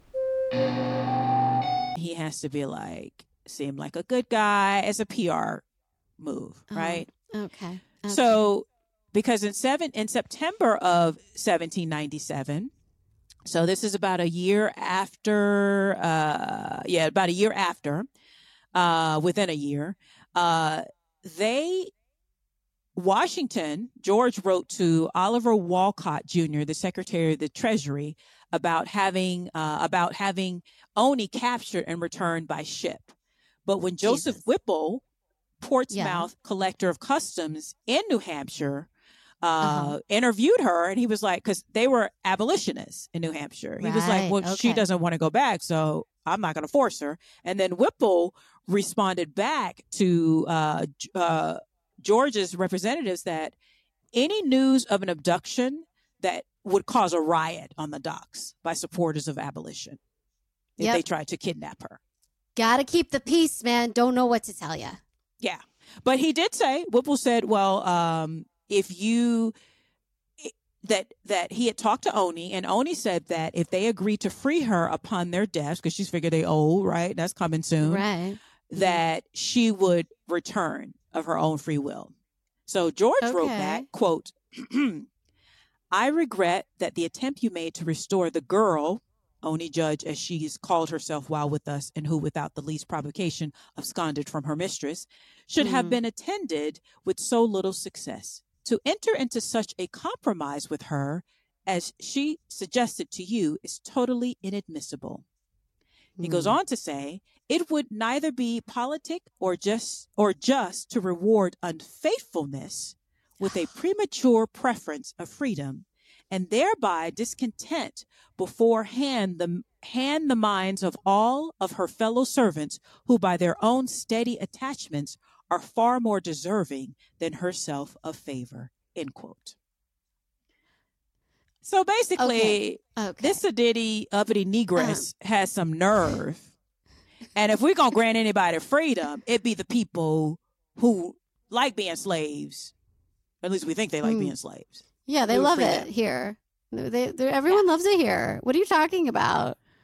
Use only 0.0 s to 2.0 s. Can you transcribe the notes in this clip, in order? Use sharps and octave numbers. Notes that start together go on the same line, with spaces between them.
C5
B2 D3
G5
F#5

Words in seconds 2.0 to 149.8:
He has to be like, seem like a good guy as a PR move, Oh, right? Okay. okay. So, because in seven in September of 1797, so this is about a year after, uh, yeah, about a year after, uh, within a year, uh, they Washington, George wrote to Oliver Wolcott Jr., the Secretary of the Treasury, about having uh, about having Oni captured and returned by ship. But when Joseph Jesus. Whipple, Portsmouth collector of customs in New Hampshire, uh, Uh-huh. interviewed her, and he was like, because they were abolitionists in New Hampshire. He was like, "Well, she doesn't want to go back, so I'm not going to force her." And then Whipple responded back to uh, uh, George's representatives that any news of an abduction that would cause a riot on the docks by supporters of abolition if Yep. they tried to kidnap her. Gotta keep the peace, man. Don't know what to tell you. Yeah. But he did say, Whipple said, well, um, if you, that, that he had talked to Oni and Oni said that if they agreed to free her upon their deaths, because she's figured they old, right? That's coming soon. Right. That she would return of her own free will. So George wrote Okay. back, quote, I regret that the attempt you made to restore the girl, Oni Judge, as she's called herself while with us, and who, without the least provocation, absconded from her mistress, should have Mhm. been attended with so little success. To enter into such a compromise with her as she suggested to you is totally inadmissible. He goes Hmm. on to say, it would neither be politic or just, or just to reward unfaithfulness with a premature preference of freedom and thereby discontent beforehand the, hand the minds of all of her fellow servants who by their own steady attachments are far more deserving than herself of favor. End quote. So basically, Okay. Okay. this uppity negress has some nerve. And if we're gonna grant anybody freedom, it be the people who like being slaves. At least we think they like Hmm. being slaves. yeah, they we love it here. They, they, everyone loves it here. What are you talking about?